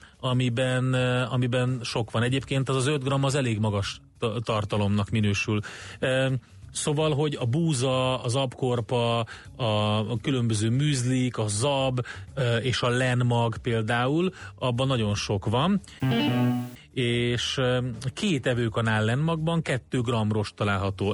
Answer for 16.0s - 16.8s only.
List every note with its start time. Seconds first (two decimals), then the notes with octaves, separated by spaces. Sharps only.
16.02 C3
16.11 A#3
16.19 D4
16.28 B2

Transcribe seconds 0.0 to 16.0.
amiben, amiben sok van. Egyébként az az 5 gram az elég magas tartalomnak minősül. Szóval, hogy a búza, az abkorpa, a különböző műzlik, a zab és a lenmag például, abban nagyon sok van,